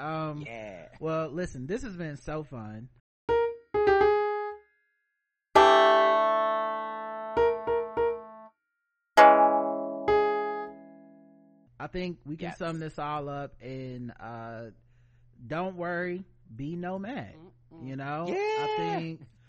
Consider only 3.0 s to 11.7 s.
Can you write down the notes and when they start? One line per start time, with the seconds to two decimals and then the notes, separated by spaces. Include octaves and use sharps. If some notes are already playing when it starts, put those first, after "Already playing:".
3.29 A#4
3.74 G#4
3.87 G4
4.01 G#4
5.55 E3 A3 D4 G4
7.37 A#4
7.67 A#4
7.97 A#4
9.17 E3 G#3 C#4
10.08 G#4